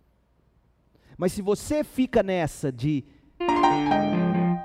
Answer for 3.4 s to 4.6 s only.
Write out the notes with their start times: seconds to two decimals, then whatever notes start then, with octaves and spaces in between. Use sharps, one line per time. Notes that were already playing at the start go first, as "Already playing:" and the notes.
Already playing: F4
3.48 D4 A#5
3.56 C6
3.63 G5 A#5
3.70 D3
3.86 G#5
3.91 G#2 D#5 G5
4.13 F3
4.34 F3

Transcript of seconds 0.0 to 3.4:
Mas se você fica nessa de